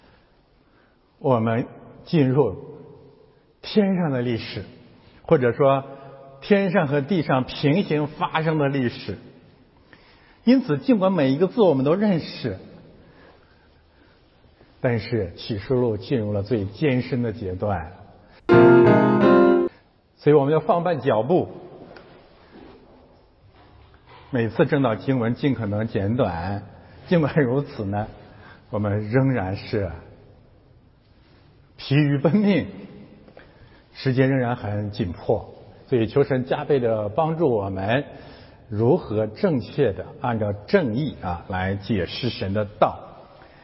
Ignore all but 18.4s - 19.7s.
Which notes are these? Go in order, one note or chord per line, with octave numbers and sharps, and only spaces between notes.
C3 F3 A#3 F4
C3 F3 G#3 D#4
G3 C4 F4